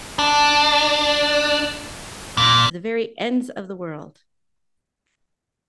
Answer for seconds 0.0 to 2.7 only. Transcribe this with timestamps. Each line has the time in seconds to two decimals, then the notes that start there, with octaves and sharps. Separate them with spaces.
0.19 D4
2.37 A#2